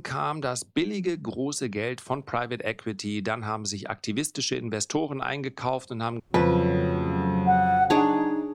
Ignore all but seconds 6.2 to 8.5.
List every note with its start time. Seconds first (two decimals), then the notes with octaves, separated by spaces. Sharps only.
6.34 F2 C#3 F#3 A3 B4
7.46 F#5
7.90 D4 D#4 G#4 C#5